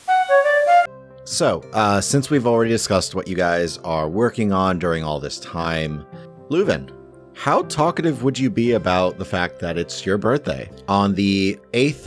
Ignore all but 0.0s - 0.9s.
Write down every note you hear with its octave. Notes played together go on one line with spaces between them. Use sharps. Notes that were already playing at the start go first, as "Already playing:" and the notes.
F#5
C#5
D5
F5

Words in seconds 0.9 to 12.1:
So, uh, since we've already discussed what you guys are working on during all this time, Leuven, how talkative would you be about the fact that it's your birthday on the 8th